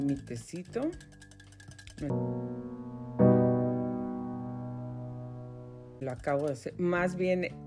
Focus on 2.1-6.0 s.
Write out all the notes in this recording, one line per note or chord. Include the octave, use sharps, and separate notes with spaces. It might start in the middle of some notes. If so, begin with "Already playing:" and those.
Already playing: B2 F#3 A#3
B2 G3 B3 D#4 F#4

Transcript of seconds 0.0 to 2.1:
mi tecito. Me